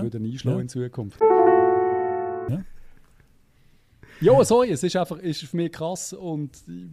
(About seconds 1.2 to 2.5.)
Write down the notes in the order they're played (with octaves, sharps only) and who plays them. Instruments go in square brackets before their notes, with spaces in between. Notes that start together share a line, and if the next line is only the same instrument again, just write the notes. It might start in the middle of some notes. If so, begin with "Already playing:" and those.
[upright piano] A4
F#4
F4
F#4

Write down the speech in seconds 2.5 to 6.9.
Ja. Ja, sorry, es ist einfach ist für mich krass und